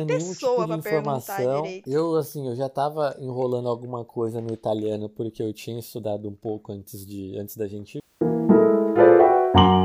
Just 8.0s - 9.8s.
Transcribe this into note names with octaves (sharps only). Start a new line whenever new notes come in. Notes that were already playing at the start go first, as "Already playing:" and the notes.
E3 A#3
G#3 A3 E4 A4 A#4
F4 G#4 A4 B4 C5 D5
F#4 B4 E5 G5
F#2 F#5 A#5 C6 D6 F#7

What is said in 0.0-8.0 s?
nenhum tipo de informação. Eu assim, eu já estava enrolando alguma coisa no italiano porque eu tinha estudado um pouco antes de antes da gente